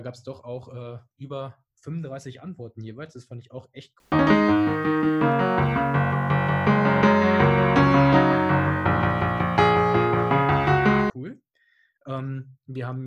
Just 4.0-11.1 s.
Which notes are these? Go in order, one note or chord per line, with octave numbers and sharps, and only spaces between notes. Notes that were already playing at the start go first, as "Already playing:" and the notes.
D#2 D#4
C#4
G#3 D#4
G#2
D#3
D#3
D#3
C#3 A#3
F#3
C#2
C#3
F#1
F#1
F#1
F#1
F#1 G#3
F#2
F#2 G#3
F#3
C#2 A#3
F#3
C#2 C#4
C#3
F#3 D#4
F#2
F#1
F#1
A#1
A#1
A#1
A#1
A#1 G#4
A#1
A#2 G#4
A#1
C#3 G#4
C#2
C#2 F#4
G#3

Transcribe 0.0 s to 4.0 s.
gab es doch auch äh, über 35 Antworten jeweils. Das fand ich auch echt